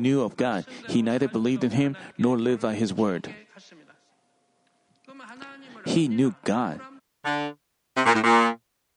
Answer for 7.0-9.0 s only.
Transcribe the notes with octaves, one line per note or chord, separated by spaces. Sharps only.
D3
C3
A#2
A2
A#2